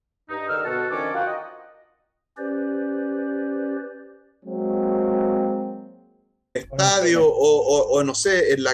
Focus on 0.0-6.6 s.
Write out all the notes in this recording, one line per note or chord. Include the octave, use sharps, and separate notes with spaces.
G2 D#4
D3 D#3 D#5 E6 F6
B2 F#4 A4
D3 D#3 F3 C#4 A4 D6
F4 F#4 A#4 F#5 G5
D#5
C#4 G4 B4 C5 D5
F#3 G#3 A#3 C4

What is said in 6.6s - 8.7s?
estadio, o, o- o no sé, en la